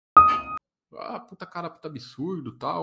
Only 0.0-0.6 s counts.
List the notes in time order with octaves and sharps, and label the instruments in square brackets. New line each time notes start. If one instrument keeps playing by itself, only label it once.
[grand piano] D#6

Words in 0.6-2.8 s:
Ah, puta cara, puta absurdo, tal.